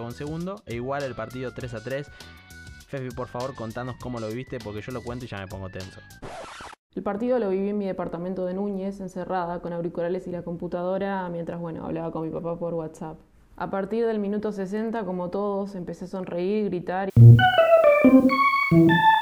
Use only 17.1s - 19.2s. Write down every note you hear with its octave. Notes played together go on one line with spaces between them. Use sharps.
A#2
F#5
E5
D5
C4
C#6
E3
A5